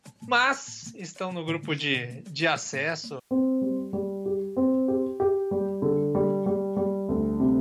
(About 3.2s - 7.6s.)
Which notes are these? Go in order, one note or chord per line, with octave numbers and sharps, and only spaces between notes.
C4
G3
G3
G4
C4
G4
G4
G3
D3
G3
G3
G3
D2
C3